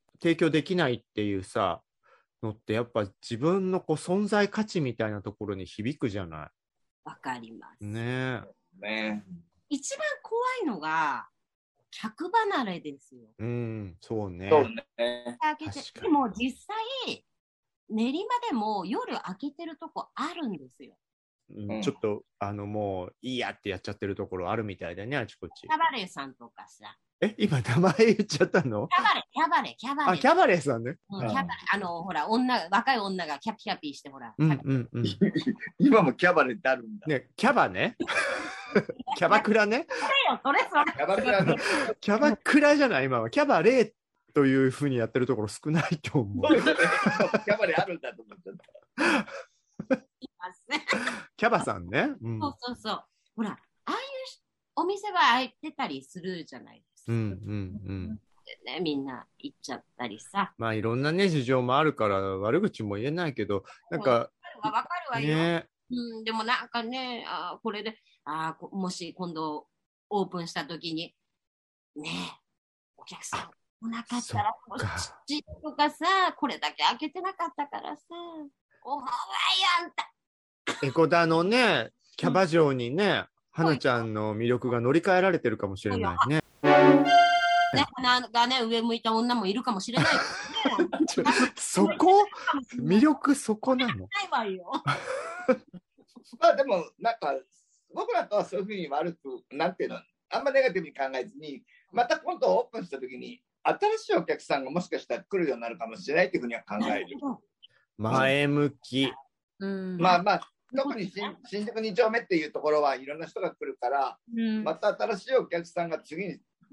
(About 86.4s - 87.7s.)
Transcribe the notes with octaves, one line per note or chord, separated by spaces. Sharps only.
D3 C#4 D4 F#4
F5 G6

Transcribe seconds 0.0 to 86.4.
提供できないっていうさ、のってやっぱ自分のこう存在価値みたいなところに響くじゃなわかります。い。ねね一番怖いのが、客離れですよ。うん、そうね。そうね。でも実際、練馬でも夜開けてるとこあるんですよ。うんうんちょっと、あの、もう、いいやってやっちゃってるところあるみたいだね、あちこちバレーさんとかさ。え、今名前言っちゃったの？キャバレー、キャバレー、キャバレあ、ー。キャバレーさんね。うんキャバレーあの、ほら、女、若い女がキャピキャピして、ほら。うんうんうん。今もキャバレーってあるんだ。ね、キャバね？キャバクラね？それそれ。キャバクラの。キャバクラじゃない、今は。キャバレーというふうにやってるところ少ないと思う。キャバレーあるんだと思っちゃった。キャバさんね。うんそうそうそう。ほら、ああいうしお店は開いてたりするじゃないですか。うんうんうん。でね、みんな行っちゃったりさ。まあいろんなね、事情もあるから悪口も言えないけど、なんかわかるわよ。ね、うん、でもなんかね、あーこれで、あもし今度オープンした時に、ねえ、お客さん来なかったら、そっか父とかさ、これだけ開けてなかったからさ、思うわよ、あんた。エコダのね、キャバ嬢にね、花ちゃんの魅力が乗り換えられてるかもしれないね。